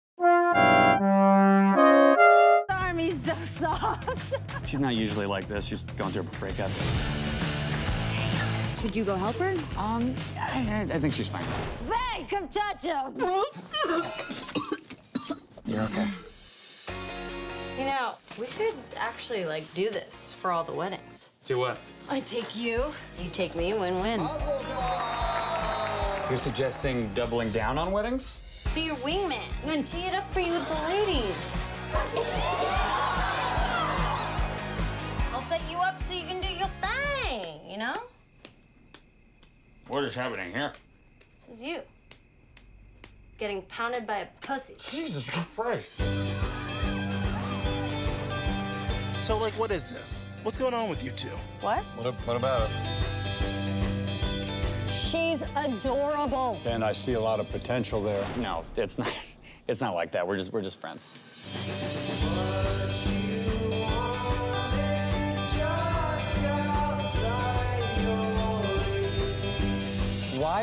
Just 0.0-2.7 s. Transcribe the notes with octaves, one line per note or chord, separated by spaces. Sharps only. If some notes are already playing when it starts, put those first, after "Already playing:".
F4
B1 G2 E4 C#5 F5 G5
G3
C#4 F4 C5 C#5 D#5
G#4 D5 D#5 F5